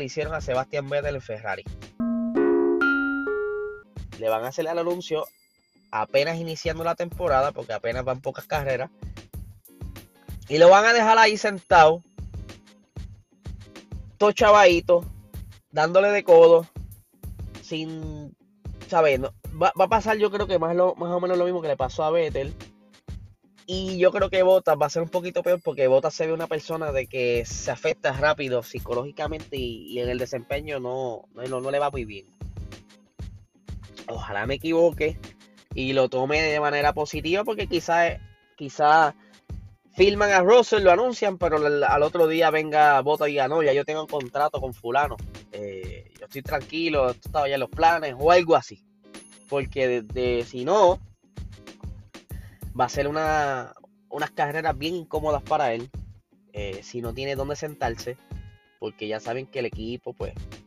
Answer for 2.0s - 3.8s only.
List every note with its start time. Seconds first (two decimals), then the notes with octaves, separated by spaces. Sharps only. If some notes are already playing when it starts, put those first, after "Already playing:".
Already playing: A#3
2.35 C#4 F4 G#4
2.81 C#4 F6
3.27 G#4